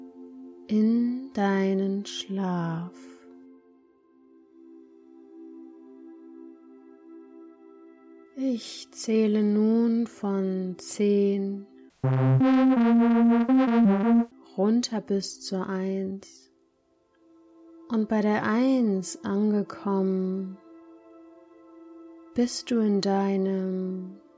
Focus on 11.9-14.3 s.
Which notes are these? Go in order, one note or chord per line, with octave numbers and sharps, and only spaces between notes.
C3
C4
A#3
C4
A#3
G3
A#3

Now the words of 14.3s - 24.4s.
runter bis zur eins. Und bei der Eins angekommen, bist du in deinem